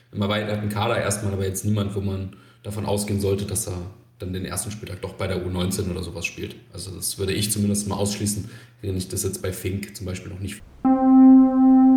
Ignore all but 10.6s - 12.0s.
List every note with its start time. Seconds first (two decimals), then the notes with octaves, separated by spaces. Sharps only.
10.85 C4